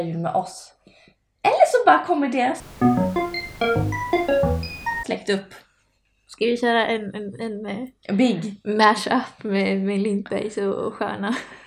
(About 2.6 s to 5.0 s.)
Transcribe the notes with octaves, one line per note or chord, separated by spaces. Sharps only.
B2
F#2
F4
C7
A#3
G#1
B5
F4
C#4
E2
D#7
A#5